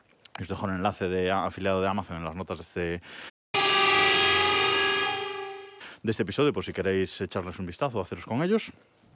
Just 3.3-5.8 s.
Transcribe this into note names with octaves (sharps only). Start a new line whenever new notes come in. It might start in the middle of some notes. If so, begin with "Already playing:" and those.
G4 G#4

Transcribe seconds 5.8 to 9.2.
de este episodio por si queréis echarles un vistazo o haceros con ellos.